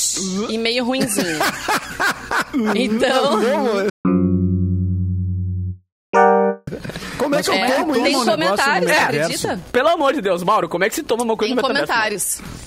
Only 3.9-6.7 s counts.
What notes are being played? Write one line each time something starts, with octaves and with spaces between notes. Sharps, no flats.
F#2 F3
G3 A#4 D5 F#5 G5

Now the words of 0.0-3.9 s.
e meio ruinzinha. então,